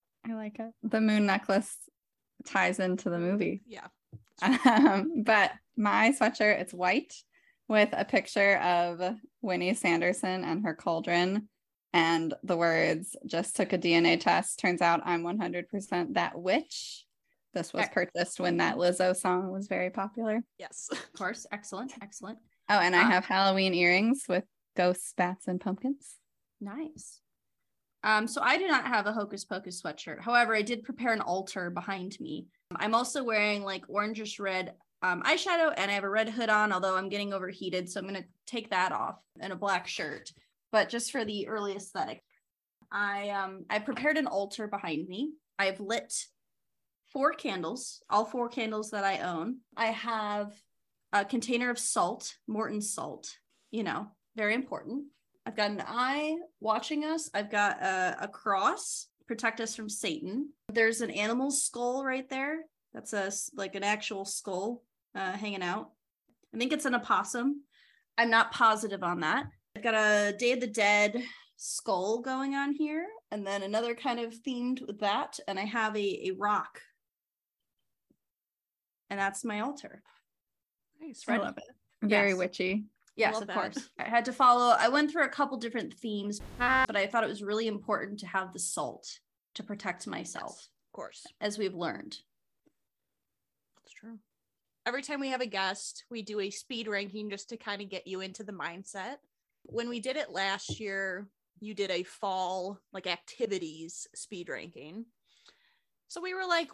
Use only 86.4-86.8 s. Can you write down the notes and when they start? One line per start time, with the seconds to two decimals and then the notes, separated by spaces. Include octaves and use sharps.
86.60 B3
86.68 C4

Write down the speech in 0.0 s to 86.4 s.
I like it. The moon necklace ties into the movie. Yeah. Um, but my sweatshirt, it's white with a picture of Winnie Sanderson and her cauldron and the words just took a DNA test. Turns out I'm 100% that witch. This was purchased when that Lizzo song was very popular. Yes. Of course. Excellent. Excellent. Oh, and I Ah. have Halloween earrings with ghosts, bats, and pumpkins. Nice. Um, so I do not have a Hocus Pocus sweatshirt. However, I did prepare an altar behind me. I'm also wearing like orangish red um, eyeshadow and I have a red hood on, although I'm getting overheated. So I'm going to take that off and a black shirt. But just for the early aesthetic, I um I prepared an altar behind me. I've lit four candles, all four candles that I own. I have a container of salt, Morton salt, you know, very important. I've got an eye watching us. I've got a, a cross, protect us from Satan. There's an animal skull right there. That's a like an actual skull uh, hanging out. I think it's an opossum. I'm not positive on that. I've got a Day of the Dead skull going on here, and then another kind of themed with that. And I have a, a rock, and that's my altar. Nice. I love it. Very Yes. witchy. Yes, of that. course. I had to follow. I went through a couple different themes,